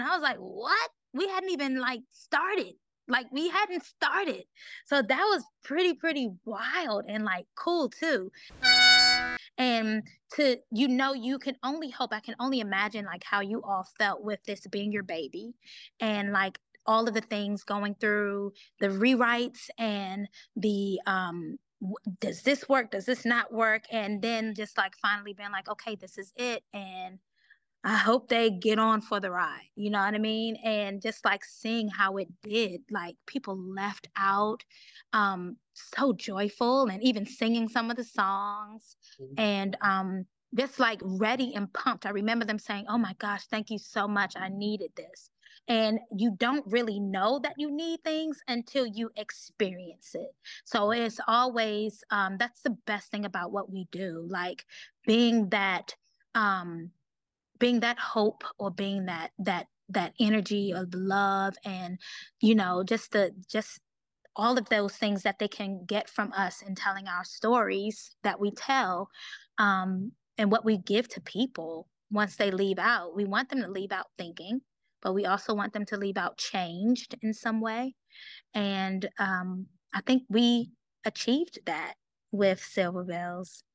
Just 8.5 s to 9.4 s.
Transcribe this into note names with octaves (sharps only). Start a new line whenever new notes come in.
B3 E4 F#5